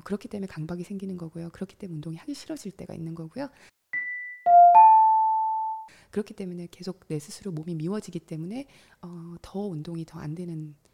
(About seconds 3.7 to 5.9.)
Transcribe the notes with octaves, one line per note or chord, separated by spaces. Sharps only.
B6
F5
A5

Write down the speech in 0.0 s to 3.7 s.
그렇기 때문에 강박이 생기는 거고요. 그렇기 때문에 운동이 하기 싫어질 때가 있는 거고요.